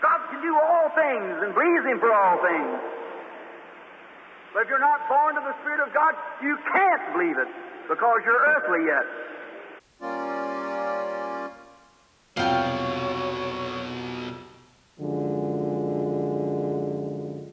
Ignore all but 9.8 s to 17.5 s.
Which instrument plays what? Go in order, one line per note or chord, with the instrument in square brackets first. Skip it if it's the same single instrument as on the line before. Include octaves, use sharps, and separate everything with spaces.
[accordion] G3 A#3 C#4 F4 D5
[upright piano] C2 F2 [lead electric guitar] B2 F#3 [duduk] C#5 [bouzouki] F5 G5
[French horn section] F#2 D3 F3 G#3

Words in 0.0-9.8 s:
God can do all things and believes Him for all things. But if you're not born to the Spirit of God, you can't believe it because you're earthly yet.